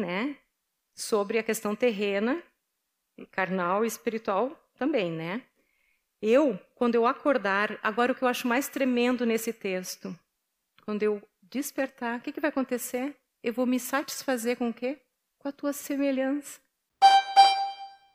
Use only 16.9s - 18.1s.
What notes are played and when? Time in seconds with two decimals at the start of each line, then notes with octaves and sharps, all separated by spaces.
17.02 G5
17.37 G5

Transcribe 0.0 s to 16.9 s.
né? Sobre a questão terrena, carnal e espiritual também, né? Eu, quando eu acordar, agora o que eu acho mais tremendo nesse texto, quando eu despertar, o que, que vai acontecer? Eu vou me satisfazer com o quê? Com a tua semelhança.